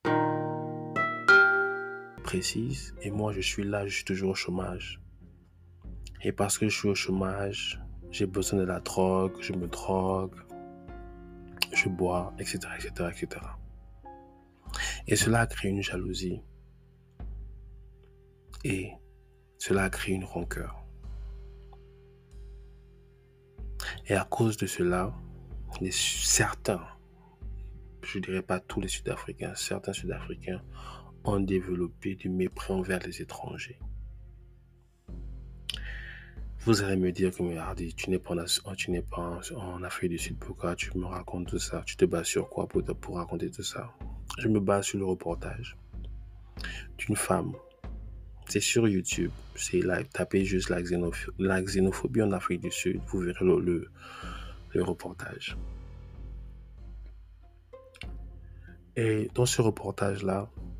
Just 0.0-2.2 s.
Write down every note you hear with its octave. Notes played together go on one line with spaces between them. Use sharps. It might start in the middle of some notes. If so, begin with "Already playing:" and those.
A#2 D#3
E5
G4 F6